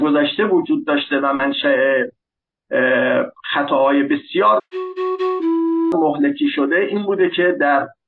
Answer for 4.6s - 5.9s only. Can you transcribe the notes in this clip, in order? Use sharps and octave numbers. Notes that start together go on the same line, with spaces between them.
F#4
F#4
F#4
E4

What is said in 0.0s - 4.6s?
گذشته وجود داشته و منشأ خطاهای بسیار